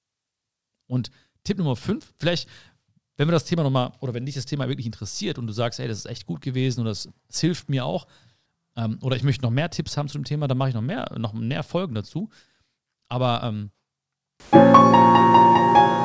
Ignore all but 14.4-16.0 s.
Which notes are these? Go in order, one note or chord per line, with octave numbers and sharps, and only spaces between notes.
A#2 F3 C#4 G#5
C#6
A#5
A#5
A#5
A#5
G#5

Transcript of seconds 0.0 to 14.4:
Und Tipp Nummer fünf, vielleicht wenn wir das Thema nochmal, oder wenn dich das Thema wirklich interessiert und du sagst, ey, das ist echt gut gewesen und das, das hilft mir auch, ähm, oder ich möchte noch mehr Tipps haben zu dem Thema, dann mache ich noch mehr, noch mehr Folgen dazu. Aber ähm,